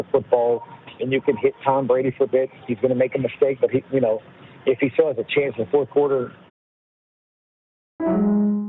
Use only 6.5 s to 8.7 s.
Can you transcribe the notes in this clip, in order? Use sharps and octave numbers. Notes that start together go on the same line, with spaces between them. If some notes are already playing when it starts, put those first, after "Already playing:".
E4
F#3
G#3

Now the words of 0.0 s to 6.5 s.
the football, and you can hit Tom Brady for a bit. He's going to make a mistake, but he, you know, if he still has a chance in the fourth quarter,